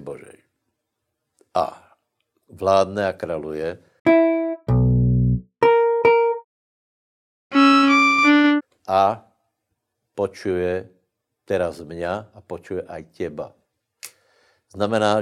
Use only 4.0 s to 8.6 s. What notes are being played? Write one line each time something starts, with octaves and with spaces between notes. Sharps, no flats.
E4
B1
A#4
A#4
C#4 E6
D6
D4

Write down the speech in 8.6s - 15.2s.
a počuje teraz mě a počuje aj těba. Znamená,